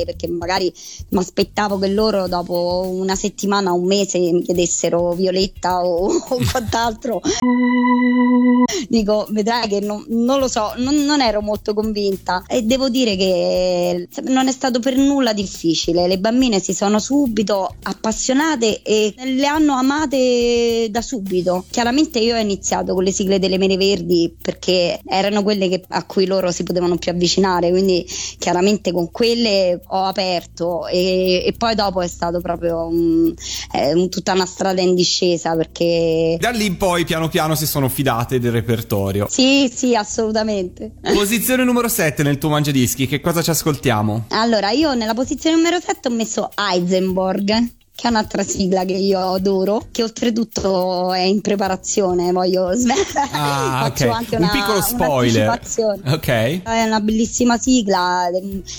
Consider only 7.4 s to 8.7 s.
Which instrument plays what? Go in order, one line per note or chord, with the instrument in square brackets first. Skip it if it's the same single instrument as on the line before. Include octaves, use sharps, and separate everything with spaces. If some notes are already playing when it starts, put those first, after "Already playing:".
[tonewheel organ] B3 B5